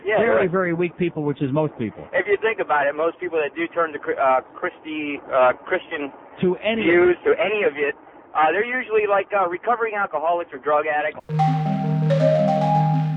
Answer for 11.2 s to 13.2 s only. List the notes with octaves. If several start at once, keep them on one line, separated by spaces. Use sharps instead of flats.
D#3
G5
C4
G3
D#3
D#3
C#5
C4 D#5
G3 F5
G5
D#3 G#5
D#3 G#5
C4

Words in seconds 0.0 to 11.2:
Yeah, very, right. very weak people, which is most people. If you think about it, most people that do turn to uh, Christy, uh, Christian To any views, to any of it, uh, they're usually like uh, recovering alcoholics or drug addicts.